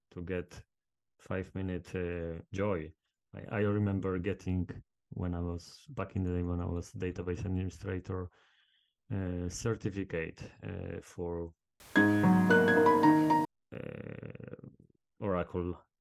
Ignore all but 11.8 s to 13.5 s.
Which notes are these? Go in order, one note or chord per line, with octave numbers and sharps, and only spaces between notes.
G#2 G#6
F#3
A#3 F#6
G#6
A#3
B5
D#3 A#5
A#5